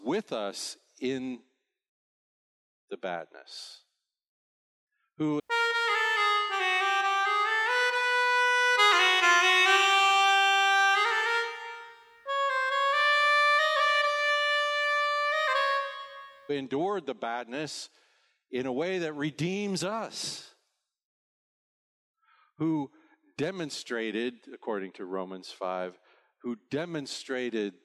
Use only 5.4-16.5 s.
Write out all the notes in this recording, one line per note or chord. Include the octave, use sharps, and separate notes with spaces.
A#4
A#4
G#4
A4
G#4
G4
F#4
G4
G4
G#4
A4
B4
B4
G#4
F4
F#4
F4
F#4
G4
G#4
A#4
A4
A#4
C#5
C5
C#5
D5
D#5
C#5
D5
D5
D#5
C5
C#5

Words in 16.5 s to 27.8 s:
endured the badness in a way that redeems us, who demonstrated, according to Romans 5, who demonstrated